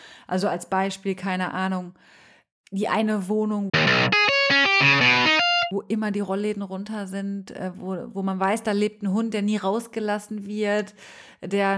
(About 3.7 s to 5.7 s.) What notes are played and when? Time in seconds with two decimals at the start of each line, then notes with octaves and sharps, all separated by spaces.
3.74 D#2
3.87 B1
4.13 G#4
4.29 C#5
4.51 C#4
4.65 G4
4.81 C#3
5.01 B2
5.25 D#4
5.39 F5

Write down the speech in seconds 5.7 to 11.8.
wo immer die Rollläden runter sind, äh, wo, wo man weiß, da lebt ein Hund, der nie rausgelassen wird, der